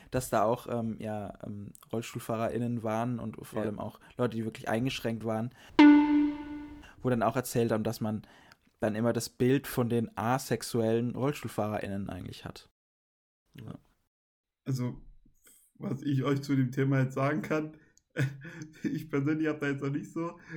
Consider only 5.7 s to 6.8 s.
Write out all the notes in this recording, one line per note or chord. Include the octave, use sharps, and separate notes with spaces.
D4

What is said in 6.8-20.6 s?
wo dann auch erzählt haben, dass man dann immer das Bild von den asexuellen RollstuhlfahrerInnen eigentlich hat. Also, was ich euch zu dem Thema jetzt sagen kann, ich persönlich habe da jetzt noch nicht so